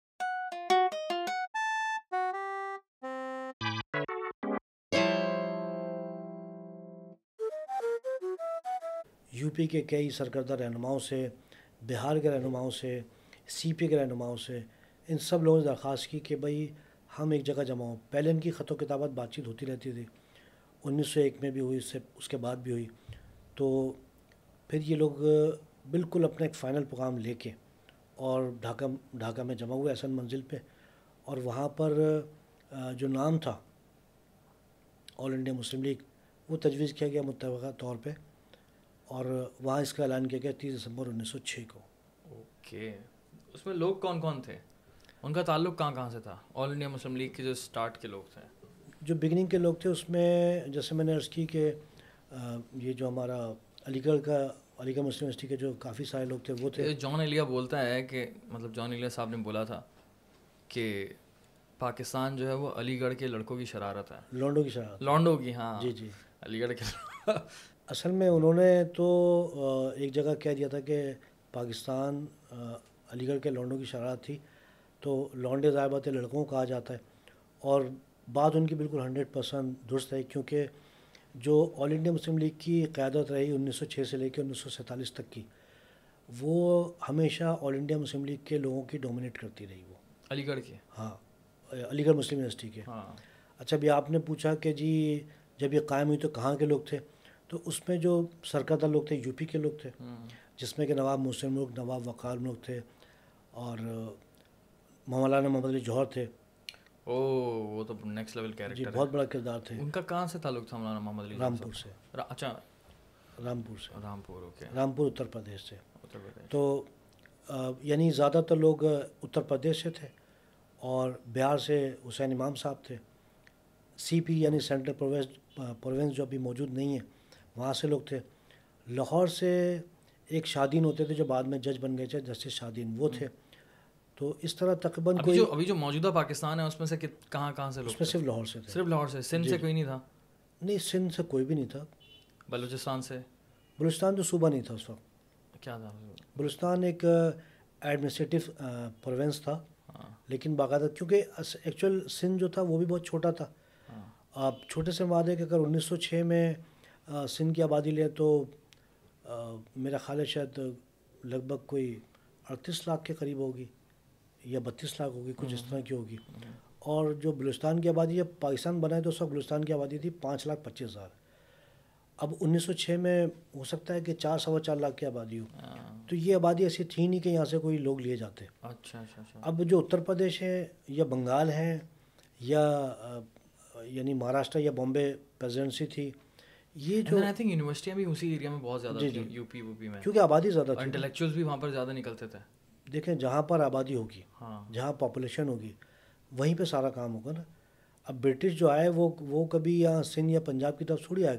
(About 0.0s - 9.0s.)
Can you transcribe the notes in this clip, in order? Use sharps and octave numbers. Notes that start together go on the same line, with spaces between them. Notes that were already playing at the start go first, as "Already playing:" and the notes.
F#5
F4
F#4
D#5
F4
F#5
A5
F#4
G4
C4
A2 G#5 B5 D6 G6
D3 B4 C#5 E5
F#4 A4
G#3 B3 C#4 G4
F3 G3 E4 C5 C#5
A4
D#5
G5
A#4
C5
F#4
E5
F#5
E5